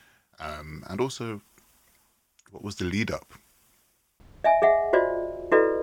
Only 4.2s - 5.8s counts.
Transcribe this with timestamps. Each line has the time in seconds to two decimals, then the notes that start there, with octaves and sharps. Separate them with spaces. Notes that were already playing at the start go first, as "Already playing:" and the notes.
4.44 D#5 E5 G#5
4.62 G#4 D#5 E5 F#5
4.93 F4 F#4 C5 D5 D#5
5.52 E4 F#4 A4 B4 D5 D#5